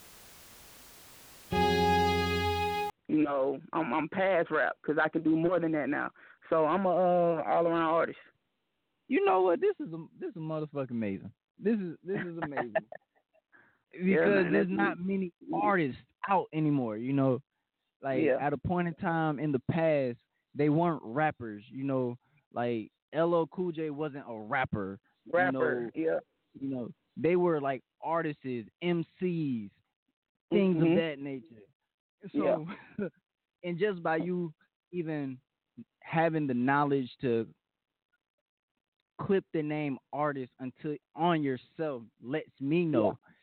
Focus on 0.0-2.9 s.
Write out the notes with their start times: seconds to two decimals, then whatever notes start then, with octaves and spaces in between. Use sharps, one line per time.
1.52 F2 F#3 G#4 G#5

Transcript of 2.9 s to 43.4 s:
you know, I'm I'm past rap because I can do more than that now. So I'm a uh, all around artist. You know what? This is a this is motherfucking amazing. This is this is amazing because Yeah, man, there's not many artists out anymore. You know, like Yeah. at a point in time in the past, they weren't rappers. You know, like LL Cool J wasn't a rapper. Rapper, You know, yeah. You know, they were like artists, MCs, things Mhm. of that nature. So, and just by you even having the knowledge to clip the name artist until on yourself lets me know